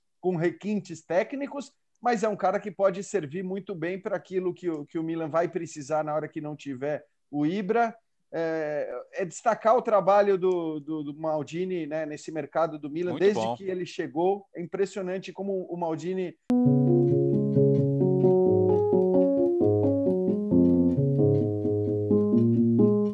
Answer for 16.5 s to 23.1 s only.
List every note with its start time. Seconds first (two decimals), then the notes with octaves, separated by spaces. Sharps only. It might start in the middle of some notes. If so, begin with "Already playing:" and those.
Already playing: B3
16.65 C#3
16.87 F4
17.10 C#3
17.33 G#3
17.56 C#3
17.78 C#3
18.00 F#3
18.23 F#3
18.46 G#2
18.69 G#4
18.92 F#3
19.14 C#4
19.37 F4
19.61 G#2
19.83 C#4
20.06 F#3
20.28 G#3
20.51 F2
20.73 B3
20.97 C#3
21.18 G#2
21.41 G#2
21.64 G#2
21.87 G#2
22.10 G#3
22.32 A#2
22.56 A#2
22.79 G#3